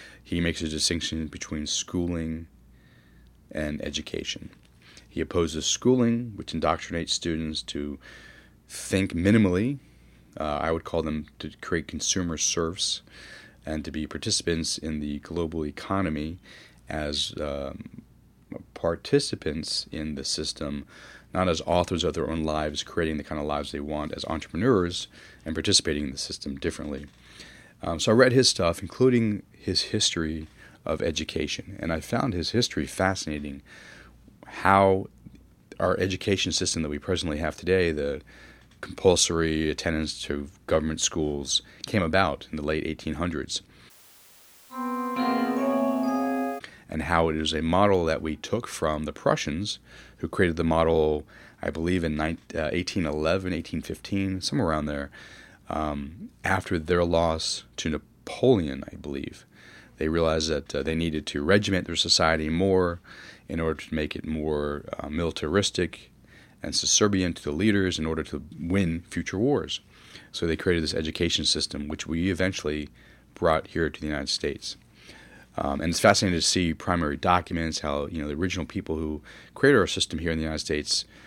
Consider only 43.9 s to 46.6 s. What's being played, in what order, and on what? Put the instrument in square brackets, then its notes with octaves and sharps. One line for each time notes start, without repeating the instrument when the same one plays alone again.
[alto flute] B3 [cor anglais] C4 [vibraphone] B5
[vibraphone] A#3 G#4 A#4 [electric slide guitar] C4 F#4 [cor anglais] F4
[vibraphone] A#3 E5 G#5 [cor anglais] C#5
[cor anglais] G#4 [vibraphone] C#5 F5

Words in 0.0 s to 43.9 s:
He makes a distinction between schooling and education. He opposes schooling, which indoctrinates students to think minimally. Uh, I would call them to create consumer serfs and to be participants in the global economy as um, participants in the system, not as authors of their own lives, creating the kind of lives they want as entrepreneurs and participating in the system differently. Um, so I read his stuff, including his history of education, and I found his history fascinating. How our education system that we presently have today, the compulsory attendance to government schools came about in the late 1800s,